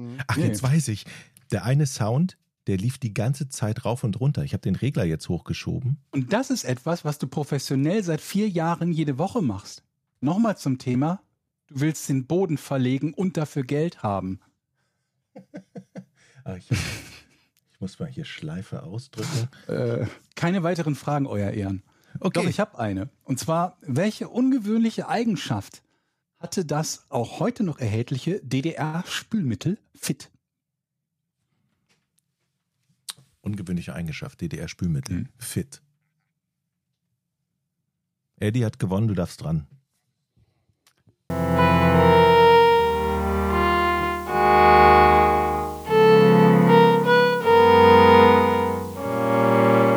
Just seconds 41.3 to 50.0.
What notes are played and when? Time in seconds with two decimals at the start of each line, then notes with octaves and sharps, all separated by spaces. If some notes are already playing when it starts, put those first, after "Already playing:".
Already playing: F2 C3 E3
41.57 B4
41.97 A#4
42.75 D#2 D#3 G3
43.53 F4
44.31 D#2 D#3 G#3 F#4
45.88 C#3 F3 G#3 B3 A4
46.66 A#4
47.05 B4
47.44 F#2 D#3 G#3 B3 A#4
49.01 A#2 G3 A#3 C#4